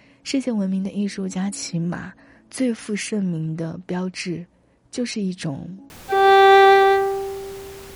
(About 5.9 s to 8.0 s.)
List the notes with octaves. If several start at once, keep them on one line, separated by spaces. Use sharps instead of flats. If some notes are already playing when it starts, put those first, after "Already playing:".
G4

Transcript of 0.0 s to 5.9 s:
世界闻名的艺术家骑马最负盛名的标志，就是一种